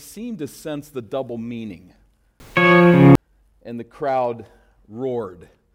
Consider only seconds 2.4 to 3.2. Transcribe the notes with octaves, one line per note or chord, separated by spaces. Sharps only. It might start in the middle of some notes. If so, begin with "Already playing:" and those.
F3 C#5
C#3